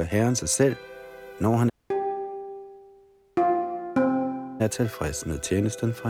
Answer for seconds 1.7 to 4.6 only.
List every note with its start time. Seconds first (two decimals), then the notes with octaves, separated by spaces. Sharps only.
1.90 G4
3.37 F4
3.96 C4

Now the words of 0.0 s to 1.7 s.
herren sig selv, når han